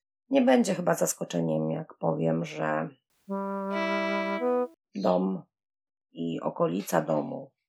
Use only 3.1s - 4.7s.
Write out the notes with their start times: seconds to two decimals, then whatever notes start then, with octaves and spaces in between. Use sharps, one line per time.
3.28 G3
3.72 E4
4.40 B3